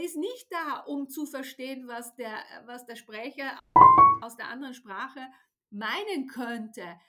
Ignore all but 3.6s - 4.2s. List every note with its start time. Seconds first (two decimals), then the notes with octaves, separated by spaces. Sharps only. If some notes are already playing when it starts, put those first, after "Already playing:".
3.76 B5
3.81 C6
3.98 C#6